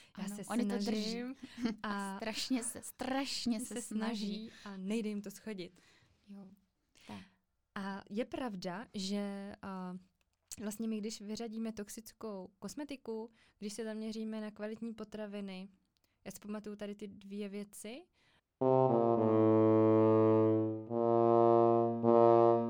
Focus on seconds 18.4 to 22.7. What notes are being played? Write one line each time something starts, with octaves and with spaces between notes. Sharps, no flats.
C3
A#2
A2
A#2
A#2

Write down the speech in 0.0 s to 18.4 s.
já ano, se oni snažím. To drží. A, a strašně se, strašně se, se snaží. A nejde jim to schodit. Jo, tak. A je pravda, že uh, vlastně my, když vyřadíme toxickou kosmetiku, když se zaměříme na kvalitní potraviny, já si pamatuju tady ty dvě věci,